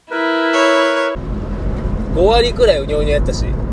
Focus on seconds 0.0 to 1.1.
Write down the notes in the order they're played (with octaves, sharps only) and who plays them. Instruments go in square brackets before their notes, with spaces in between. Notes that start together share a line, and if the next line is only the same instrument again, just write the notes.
[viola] E4 [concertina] A#4 B4
[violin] C#5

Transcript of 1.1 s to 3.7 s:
5割くらいうにょうにょやったし